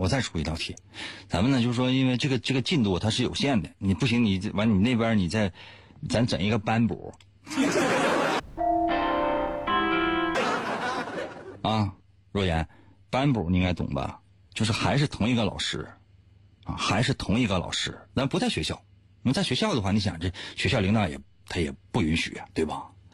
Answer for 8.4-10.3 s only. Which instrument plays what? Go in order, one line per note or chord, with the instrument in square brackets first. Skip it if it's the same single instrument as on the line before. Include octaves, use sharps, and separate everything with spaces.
[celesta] E4 E5 F5
[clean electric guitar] F2 D4 C5
[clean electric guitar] G#2 [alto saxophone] E4 [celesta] G4 F#5 C6
[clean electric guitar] F3 [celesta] D7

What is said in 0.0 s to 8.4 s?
我再出一道题，咱们呢就是说，因为这个这个进度它是有限的，你不行，你完你那边你再，咱整一个班补，